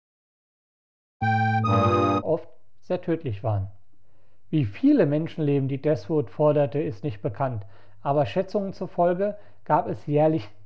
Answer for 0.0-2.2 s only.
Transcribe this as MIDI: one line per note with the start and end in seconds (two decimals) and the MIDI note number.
1.22 1.88 45
1.22 1.59 79
1.64 2.18 43
1.64 2.18 46
1.64 2.18 87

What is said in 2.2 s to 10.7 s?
oft sehr tödlich waren. Wie viele Menschenleben die Deathwood forderte, ist nicht bekannt, aber Schätzungen zufolge gab es jährlich